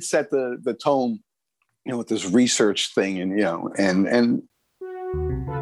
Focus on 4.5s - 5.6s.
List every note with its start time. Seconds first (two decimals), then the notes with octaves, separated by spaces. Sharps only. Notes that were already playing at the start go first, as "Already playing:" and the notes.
4.81 F#4
5.13 D#2
5.29 B1 C3
5.47 C#3 F4 A4 B4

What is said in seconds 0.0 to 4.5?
set the the tone, you know, with this research thing, and you know, and and